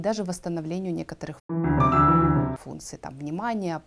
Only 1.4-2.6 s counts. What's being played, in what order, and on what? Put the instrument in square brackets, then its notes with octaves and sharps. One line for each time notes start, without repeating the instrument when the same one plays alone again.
[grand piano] E3
D2
C3 D6
D2 E6
E3
D2
C3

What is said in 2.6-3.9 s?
функций, там, внимание,